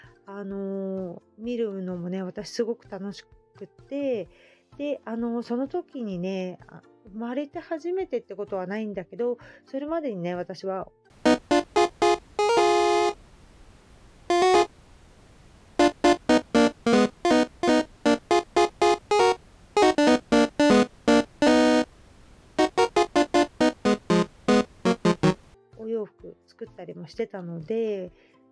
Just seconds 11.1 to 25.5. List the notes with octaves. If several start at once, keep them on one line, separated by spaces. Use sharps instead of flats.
B3 D#4
D4 F4
F4 G#4
F4 G#4
G#4
A#4
F4 G#4
F4
F#4
F4 G#4
D4 F4
D4 F4
B3 D#4
A#3 D4
A#3
G#3 B3
F4
B3 D#4
F4
B3 D#4
A#3 D4
F4 G#4
F4 G#4
F4 G#4
G#4
F#4 A#4
G#4
D#4 F#4
D4
B3 D#4
A#3 D4
D4
G#3 B3
A#3 D4
D4
B3 D#4
D#4 F#4
F#4 A#4
F4 G#4
D4 F4
D4 F4
B3 D#4
G#3 B3
F3 G#3
G#3 B3
F#3 A#3
F3 G#3
D#3 F#3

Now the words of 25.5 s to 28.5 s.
お洋服作ったりもしてたので